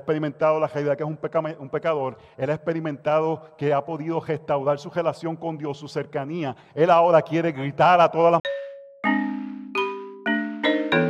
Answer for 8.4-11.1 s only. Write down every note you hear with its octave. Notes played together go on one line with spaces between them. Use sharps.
C#5
G#3 C4 D4
G4 B5
A3 D4
D4 D#4 A#4 C5 D#5
E3 B3 F4 A4 C#5